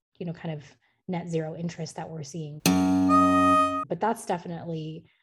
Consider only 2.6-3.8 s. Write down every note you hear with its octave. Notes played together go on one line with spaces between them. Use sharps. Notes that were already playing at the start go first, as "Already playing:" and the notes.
F#2
D#5